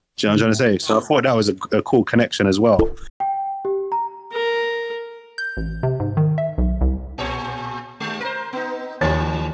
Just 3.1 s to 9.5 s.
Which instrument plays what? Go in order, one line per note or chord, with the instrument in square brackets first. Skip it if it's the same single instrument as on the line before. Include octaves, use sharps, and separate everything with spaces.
[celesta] G5
G4
A#5
[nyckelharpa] A#4
[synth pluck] G6
A1
C3
G#2
D#3
E5
B1
C2
[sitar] A#2 G#4 C#5
D#2 G#3
A#4 C5
B3 D#4
[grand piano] D#2 C#5 A6 [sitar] E3 G3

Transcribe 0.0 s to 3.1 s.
Do you know what I'm trying to say? So I thought that was a, a cool connection as well.